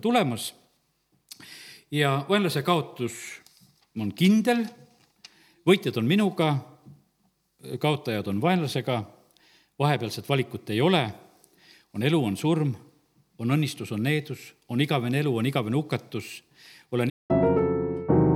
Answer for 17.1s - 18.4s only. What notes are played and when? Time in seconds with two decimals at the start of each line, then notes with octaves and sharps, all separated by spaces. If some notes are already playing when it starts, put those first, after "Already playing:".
17.30 F2 C#3 F#3 E5
17.43 A#4
17.56 A4
18.09 E2 C3 D#3 F#3